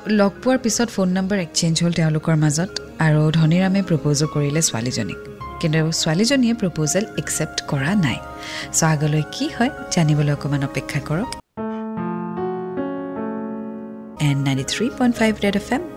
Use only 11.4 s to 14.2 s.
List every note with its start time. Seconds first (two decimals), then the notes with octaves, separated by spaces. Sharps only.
11.57 A3
11.97 F3
12.37 F#4
12.77 C#4
13.16 A3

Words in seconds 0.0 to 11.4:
লগ পোৱাৰ পিছত ফোন নম্বৰ এক্সেঞ্জ হ'ল তেওঁলোকৰ মাজত আৰু ধনীৰামে প্ৰপ'জো কৰিলে ছোৱালীজনীক। কিন্তু ছোৱালীজনীয়ে প্ৰপ'জেল একচেপ্ট কৰা নাই। চ' আগলৈ কি হয় জানিবলৈ অকণমান অপেক্ষা কৰক।